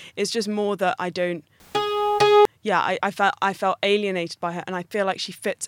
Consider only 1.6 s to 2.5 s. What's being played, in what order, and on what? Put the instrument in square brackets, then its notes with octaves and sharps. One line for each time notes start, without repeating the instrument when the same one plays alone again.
[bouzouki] G#4
G#4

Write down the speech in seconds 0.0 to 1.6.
It's just more that I don't.